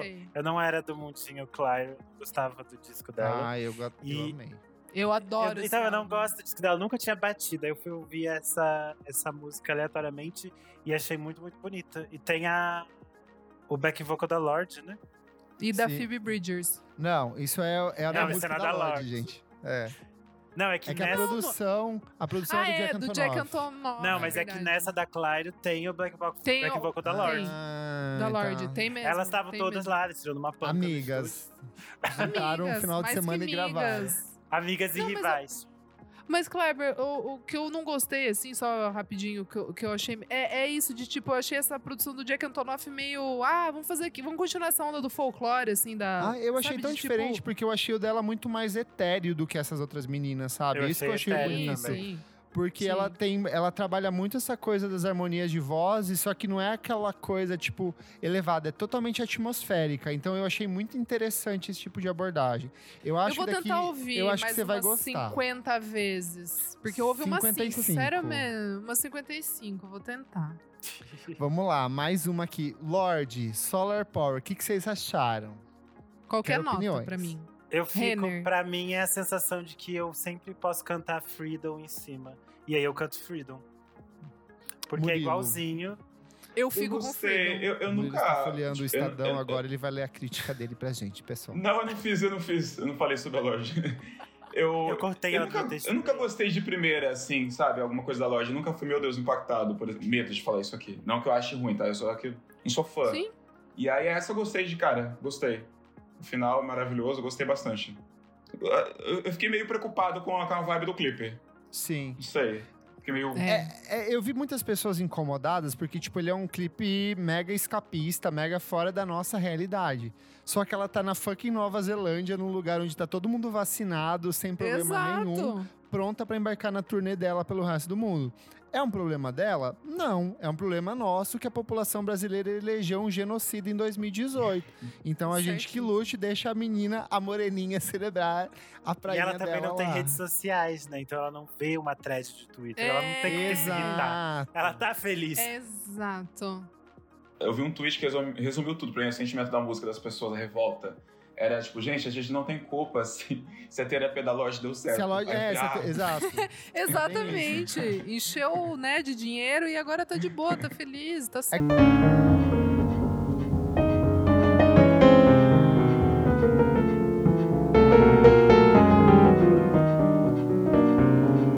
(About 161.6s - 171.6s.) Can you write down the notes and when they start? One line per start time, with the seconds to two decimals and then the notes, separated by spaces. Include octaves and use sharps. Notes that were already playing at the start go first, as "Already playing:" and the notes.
Already playing: D3
161.70 D5
161.77 A1 C#4 C#5
162.02 D#3
162.27 F2
162.52 A#3
162.78 G1
163.02 G1
163.27 C#3
163.53 E2
163.77 F#1 D#4 D#5
164.02 F#1
164.27 G#3 D4 D5
164.43 D4 D5
164.52 G#3
164.59 D#4 D#5
164.76 E3 C#4 C#5
165.01 G#3 C4 C5
165.27 C3
165.51 D#3
165.77 B2
166.01 E2
166.26 D2 B3 B4
166.42 A#3 A#4
166.51 C#3
166.59 A#3 A#4
166.76 F3 A3 A4
167.00 F3
167.26 E3
167.51 C#2
167.74 C2 A3 A4
167.91 A#3 A#4
168.00 B2
168.24 A#2 A#3 A#4
168.49 F#3 A3 A4
168.74 F#2 G#3 G#4
168.91 G#3 G#4
168.99 D#3
169.08 G3 G4
169.24 F#3 B3 F#4
169.41 F3 F4
169.49 B3
169.57 F3 F4
169.74 D#3 D#4
169.99 G3 D4
170.24 B2
170.49 F#3
170.66 D#4
170.73 A#3 D4
170.98 C3
171.23 C#3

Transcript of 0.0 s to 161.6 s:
gostei. Eu não era do mundinho Claire, eu gostava do disco dela. Ah, eu, go- eu E- amei. Eu adoro Eu- então, eu não álbum. gosto do disco dela, eu nunca tinha batido. Aí eu fui ouvir essa, essa música aleatoriamente e achei muito, muito bonita. E tem a. O back vocal da Lorde, né? E da Sim. Phoebe Bridgers. Não, isso é, é a da Não, música é da nada Lorde, gente. É. Não, é que, É que a nessa. produção, a produção ah, é do é, Jack do Jack Antonoff. Antonoff. Não, mas é, que verdade. nessa da Claire tem o back vocal, Tem back o- vocal da tem. Lorde. Ah, Da Lorde, tá. tem mesmo. Elas estavam todas mesmo. lá, eles tirando uma panca. Amigas. Juntaram um Amigas, final de semana que e gravaram. amigas. E Não, rivais. Mas, Kleber, o, o que eu não gostei, assim, só rapidinho, que, eu- que eu achei. É, é isso, de tipo, eu achei essa produção do Jack Antonoff meio. Ah, vamos fazer aqui, vamos continuar essa onda do folclore, assim, da. Ah, eu achei sabe, tão de, diferente tipo, porque eu achei o dela muito mais etéreo do que essas outras meninas, sabe? Eu Isso que eu achei bonito. também. Sim. Porque Sim. ela tem, ela trabalha muito essa coisa das harmonias de vozes, só que não é aquela coisa tipo elevada, é totalmente atmosférica. Então eu achei muito interessante esse tipo de abordagem. Eu acho Eu vou que daqui, tentar ouvir eu acho mais que você vai gostar. 50 vezes. Porque houve umas 5, 55. sério mesmo. Umas 55, vou tentar. Vamos lá, mais uma aqui. Lorde, Solar Power, o que, que vocês acharam? Qualquer Quero nota pra mim. Eu fico, Renner. pra mim, é a sensação de que eu sempre posso cantar Freedom em cima. E aí eu canto Freedom. Porque é Murilo. igualzinho. Eu Eu fico com gostei. Freedom. Eu, eu nunca. tá folheando o eu- Estadão eu- agora, ele vai ler a crítica dele pra gente, pessoal. Não, eu não fiz, eu não fiz. Eu não falei sobre a loja. Eu, Eu cortei eu a nunca, eu nunca gostei de primeira, assim, sabe? Alguma coisa da loja. Eu nunca fui, meu Deus, impactado por medo de falar isso aqui. Não que eu ache ruim, tá? Eu só que não sou fã. Sim. E aí essa eu gostei de cara, gostei. O final é maravilhoso, gostei bastante. Eu, fiquei meio preocupado com a, com a vibe do clipe. Sim. Não sei. Fiquei meio. É. É, eu vi muitas pessoas incomodadas porque, tipo, ele é um clipe mega escapista, mega fora da nossa realidade. Só que ela tá na fucking Nova Zelândia, num lugar onde tá todo mundo vacinado, sem problema nenhum, Exato. Pronta pra embarcar na turnê dela pelo resto do mundo. É um problema dela? Não. É um problema nosso que a população brasileira elegeu um genocídio em 2018. Então a gente que lute deixa a menina, a moreninha, celebrar a E praia ela também dela não tem lá. redes sociais, né? Então ela não vê uma thread de Twitter. Ela não tem que se irritar. Ela tá feliz. Exato. Eu vi um tweet que resumi- resumiu tudo pra mim, o sentimento da música das pessoas, a revolta. Era tipo, gente, a gente não tem culpa se, se a terapia da loja deu certo. Se a loja, é, a- exato. Exatamente. Encheu, né, de dinheiro e agora tá de boa, tá feliz, tá certo.